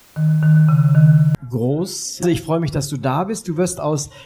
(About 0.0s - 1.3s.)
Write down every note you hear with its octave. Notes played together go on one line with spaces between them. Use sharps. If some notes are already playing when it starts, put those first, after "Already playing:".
D#3
D#3
C#3
D#3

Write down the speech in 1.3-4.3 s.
Groß. Also ich freue mich, dass du da bist. Du wirst aus